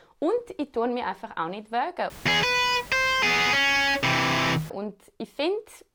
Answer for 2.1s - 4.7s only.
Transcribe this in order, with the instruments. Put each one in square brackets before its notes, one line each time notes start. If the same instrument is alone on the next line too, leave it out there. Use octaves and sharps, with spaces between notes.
[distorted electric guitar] E2 G#4
B4
C5
B3 G#4
C#4
C3 E3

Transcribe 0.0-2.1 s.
Und ich tue mich einfach auch nicht wegen.